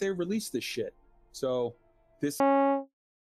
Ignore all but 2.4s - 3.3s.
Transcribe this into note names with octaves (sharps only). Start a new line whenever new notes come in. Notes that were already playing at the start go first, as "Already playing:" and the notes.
Already playing: C#4